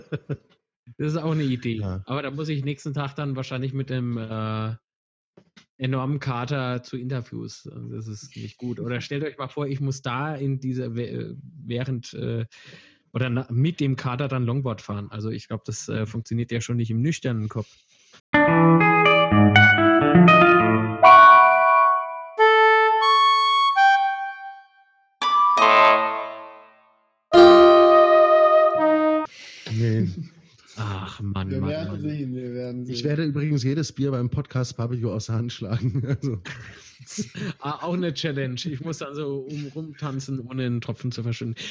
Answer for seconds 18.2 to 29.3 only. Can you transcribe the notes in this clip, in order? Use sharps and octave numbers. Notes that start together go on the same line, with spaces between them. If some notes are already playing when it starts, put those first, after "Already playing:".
D4
E3
G#4
D5
G#2
F#5
E4
D3
F3
D#5
F4
A2
E5 F#5 B5 C#6 F#6 D7
A4
C#6
G5
B5 D6
A2 D#5 C6
F4 G4 D#5
D#4